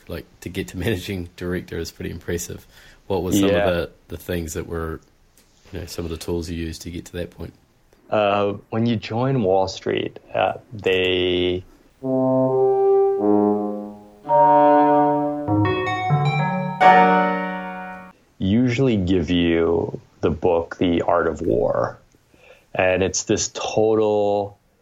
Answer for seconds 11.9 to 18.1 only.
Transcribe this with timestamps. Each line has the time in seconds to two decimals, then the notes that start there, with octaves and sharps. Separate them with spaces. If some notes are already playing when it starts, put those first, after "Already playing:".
12.04 C3
12.48 G4
13.19 G#2
14.29 D3 D5 A#5
15.48 G#2
15.65 F#4
15.87 F#5
16.10 D3
16.25 G5
16.39 F#3
16.81 F#3 D4 A#4 D5 F#5